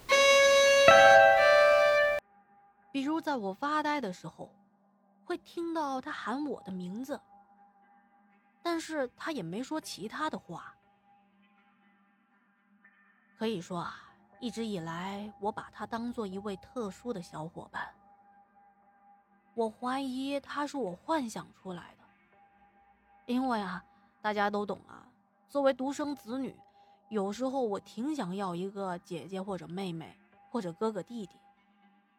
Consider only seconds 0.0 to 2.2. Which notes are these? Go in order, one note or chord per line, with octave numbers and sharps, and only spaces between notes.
C#5
E5 G5
D5